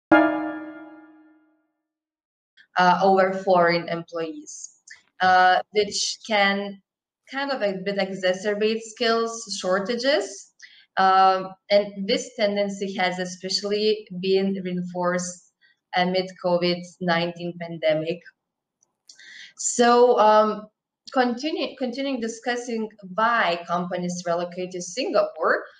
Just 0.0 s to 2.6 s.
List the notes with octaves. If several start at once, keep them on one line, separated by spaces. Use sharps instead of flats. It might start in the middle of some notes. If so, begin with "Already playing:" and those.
D#4 E4 D5 F5 G#5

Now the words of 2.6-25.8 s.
over foreign employees, uh, which can kind of a bit exacerbate skills shortages. Um, and this tendency has especially been reinforced amid COVID-19 pandemic. So um, continue, continuing discussing why companies relocate to Singapore,